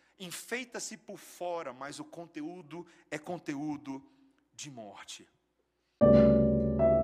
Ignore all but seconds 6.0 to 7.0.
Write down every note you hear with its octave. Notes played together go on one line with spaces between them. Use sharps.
D2 C#3 G3 B3 D5
E5